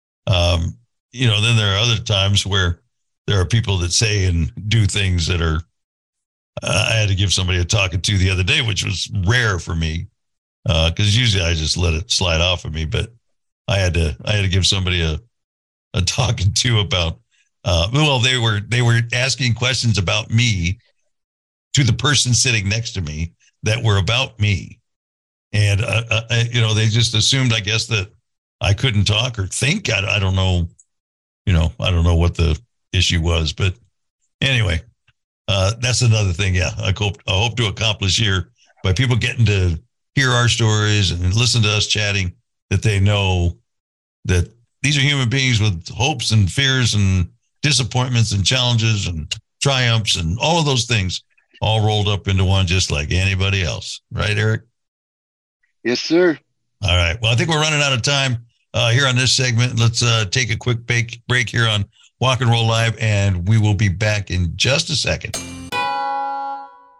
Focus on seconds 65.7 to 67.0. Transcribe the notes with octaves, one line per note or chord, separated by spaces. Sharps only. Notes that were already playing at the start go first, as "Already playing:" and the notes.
C#4 B4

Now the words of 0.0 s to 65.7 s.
Um, you know, then there are other times where there are people that say and do things that are. Uh, I had to give somebody a talking to the other day, which was rare for me, because usually I just let it slide off of me. But I had to I had to give somebody a a talking to about. Uh, well, they were they were asking questions about me to the person sitting next to me that were about me, and uh, uh, uh, you know they just assumed, I guess, that I couldn't talk or think. I, I don't know, you know, I don't know what the issue was, but anyway, uh, that's another thing. Yeah, I hope I hope to accomplish here by people getting to hear our stories and listen to us chatting that they know that these are human beings with hopes and fears and disappointments and challenges and triumphs and all of those things all rolled up into one just like anybody else. Right eric? Yes, sir. all right. Well i think we're running out of time uh, here on this segment. Let's uh, take a quick break, break here on walk and roll live and we will be back in just a second.